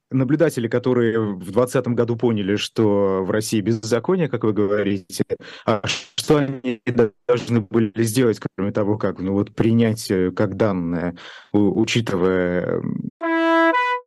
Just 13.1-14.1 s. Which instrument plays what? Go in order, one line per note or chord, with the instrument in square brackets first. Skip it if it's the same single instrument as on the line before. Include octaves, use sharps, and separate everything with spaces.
[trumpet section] E4
B4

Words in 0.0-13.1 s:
наблюдатели, которые в 2020 году поняли, что в России беззаконие, как вы говорите, а что они должны были сделать, кроме того, как ну, вот принять э, как данное, учитывая